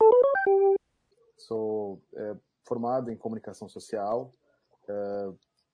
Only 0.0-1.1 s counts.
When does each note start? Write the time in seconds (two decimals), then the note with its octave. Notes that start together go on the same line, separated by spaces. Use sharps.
0.01 A4
0.12 B4
0.24 C#5
0.35 G5
0.46 G4